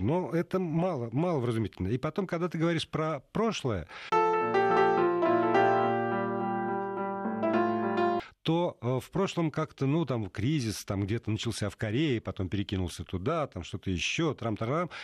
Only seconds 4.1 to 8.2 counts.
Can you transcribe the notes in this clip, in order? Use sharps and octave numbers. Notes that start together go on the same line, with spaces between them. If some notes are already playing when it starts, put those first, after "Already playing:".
F3 A4
A4
A#2
G4
F3 A4
G4
F3 F4
E4
A#2 F4
A4
A#2 G4
A#2
G3
G3
G3
G3
A2
E4
A2 F4
G3
F4